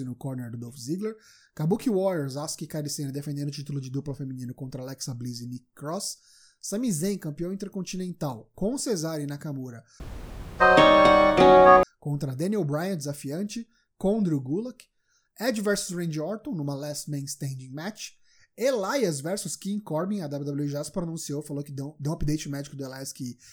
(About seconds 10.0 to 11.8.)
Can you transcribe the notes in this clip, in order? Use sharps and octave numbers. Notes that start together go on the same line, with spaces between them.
F#3 C5 D#5
G3 D#4 C#5 C#6
F#5
F#3 C#4 D#5
B3 C#5